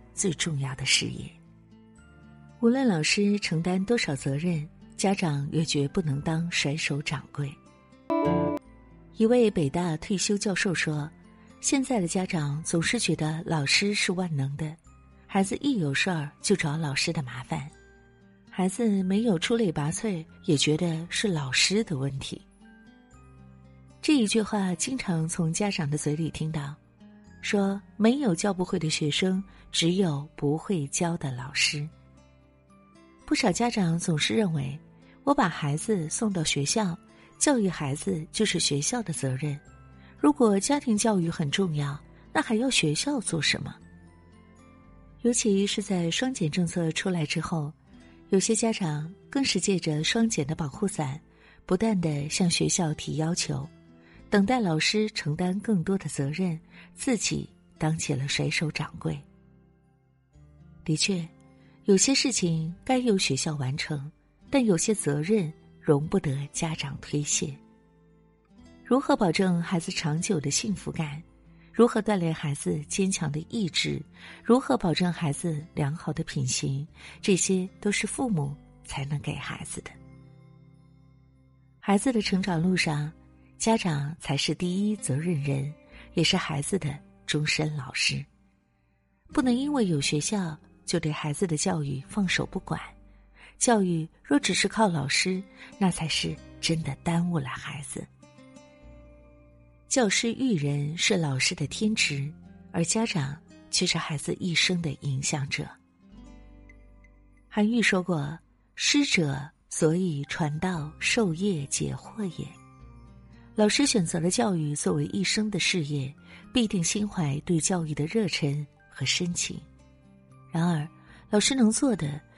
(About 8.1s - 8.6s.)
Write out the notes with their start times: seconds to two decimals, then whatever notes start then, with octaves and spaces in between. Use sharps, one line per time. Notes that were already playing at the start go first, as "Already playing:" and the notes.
Already playing: D4 E4
8.25 F#2 D3 F3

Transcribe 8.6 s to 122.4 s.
一位北大退休教授说：“现在的家长总是觉得老师是万能的，孩子一有事儿就找老师的麻烦，孩子没有出类拔萃，也觉得是老师的问题。”这一句话经常从家长的嘴里听到。说没有教不会的学生，只有不会教的老师。不少家长总是认为，我把孩子送到学校，教育孩子就是学校的责任。如果家庭教育很重要，那还要学校做什么？尤其是在双减政策出来之后，有些家长更是借着双减的保护伞，不断的向学校提要求。等待老师承担更多的责任，自己当起了甩手掌柜。的确，有些事情该由学校完成，但有些责任容不得家长推卸。如何保证孩子长久的幸福感？如何锻炼孩子坚强的意志？如何保证孩子良好的品行？这些都是父母才能给孩子的。孩子的成长路上。家长才是第一责任人，也是孩子的终身老师。不能因为有学校就对孩子的教育放手不管。教育若只是靠老师，那才是真的耽误了孩子。教师育人是老师的天职，而家长却是孩子一生的影响者。韩愈说过：“师者，所以传道授业解惑也。”老师选择了教育作为一生的事业，必定心怀对教育的热忱和深情。然而，老师能做的